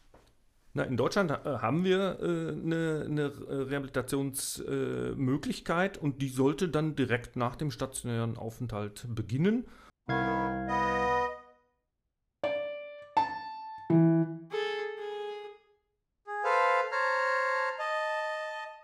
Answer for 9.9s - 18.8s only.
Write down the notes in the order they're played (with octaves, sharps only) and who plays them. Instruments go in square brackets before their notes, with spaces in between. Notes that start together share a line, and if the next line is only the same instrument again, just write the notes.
[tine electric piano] C2 F5 G#6 [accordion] D#3 B3
[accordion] B3 D#5
[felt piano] D5
A5
E3
[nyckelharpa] G#4 A4
G#4
[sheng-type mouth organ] G#4
A4 B4 C5 F5
C5 C#5 A5 A#5 F6
D#5 A5